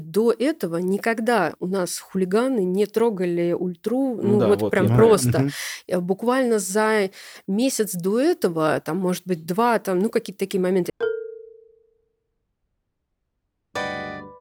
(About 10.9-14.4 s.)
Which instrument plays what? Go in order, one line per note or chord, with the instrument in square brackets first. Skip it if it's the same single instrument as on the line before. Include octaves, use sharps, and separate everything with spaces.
[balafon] A4 A#4
[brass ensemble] F#1 D2 G2 [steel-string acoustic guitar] B4 [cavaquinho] D5 [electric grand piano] D#5 F#5 G5